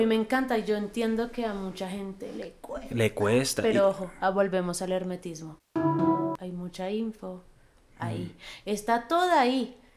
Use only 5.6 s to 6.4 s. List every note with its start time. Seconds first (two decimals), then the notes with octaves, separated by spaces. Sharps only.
5.76 D3 E4
5.99 F#3 E4